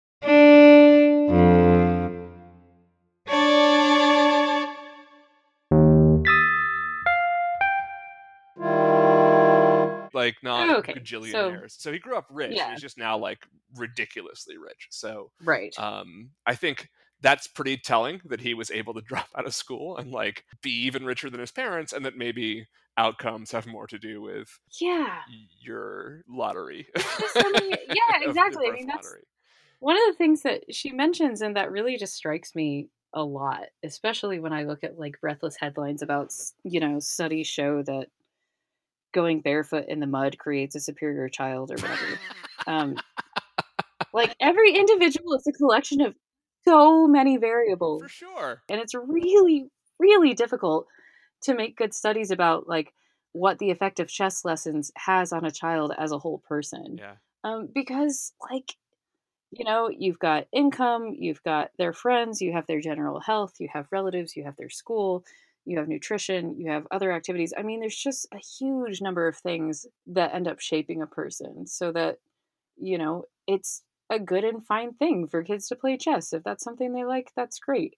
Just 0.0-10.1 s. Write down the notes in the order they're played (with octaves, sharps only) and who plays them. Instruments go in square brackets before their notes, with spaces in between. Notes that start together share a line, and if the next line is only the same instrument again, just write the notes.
[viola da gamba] D4
F2
[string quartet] D4 C#5 D5 A5
[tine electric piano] D#2
D#6 E6 A6 B6
F5
G5
[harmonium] D#3 G3 E4 F4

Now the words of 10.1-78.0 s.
Like not oh, okay. gajillionaires. So, so, he grew up rich. Yeah. He's just now like ridiculously rich. So right. Um, I think that's pretty telling that he was able to drop out of school and like be even richer than his parents, and that maybe outcomes have more to do with yeah your lottery. yeah, exactly. I mean, that's lottery. one of the things that she mentions, and that really just strikes me a lot, especially when I look at like breathless headlines about you know studies show that going barefoot in the mud creates a superior child or whatever. um, like every individual is a collection of so many variables. For sure. And it's really, really difficult to make good studies about like what the effect of chess lessons has on a child as a whole person. Yeah. Um, because like you know, you've got income, you've got their friends, you have their general health, you have relatives, you have their school, you have nutrition, you have other activities. I mean, there's just a huge number of things that end up shaping a person so that, you know, it's a good and fine thing for kids to play chess. If that's something they like, that's great.